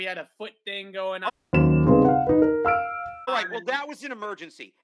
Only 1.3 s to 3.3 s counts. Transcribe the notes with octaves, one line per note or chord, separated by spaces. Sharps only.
D#2 F#3 C#4 C5 E7
C#3 G3 B3 C4 D#4 G#4
F5 F#5
D#4 B4
A#4
F5 E6 F6 D7